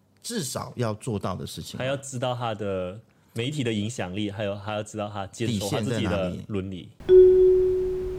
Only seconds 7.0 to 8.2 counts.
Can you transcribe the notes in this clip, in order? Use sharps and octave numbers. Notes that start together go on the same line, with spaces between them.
F#4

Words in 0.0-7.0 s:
至少要做到的事情，还要知道他的媒体的影响力，还有还要知道他坚守他自己的伦理。